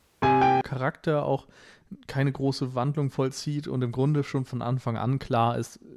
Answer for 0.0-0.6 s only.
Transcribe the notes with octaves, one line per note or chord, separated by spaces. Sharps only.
C3 G#5
G5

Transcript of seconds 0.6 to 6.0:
Charakter auch keine große Wandlung vollzieht und im Grunde schon von Anfang an klar ist,